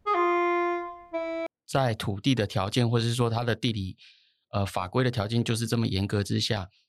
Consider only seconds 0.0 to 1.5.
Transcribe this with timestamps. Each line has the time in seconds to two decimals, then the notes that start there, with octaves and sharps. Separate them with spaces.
0.07 G#4
0.14 F4
1.13 E4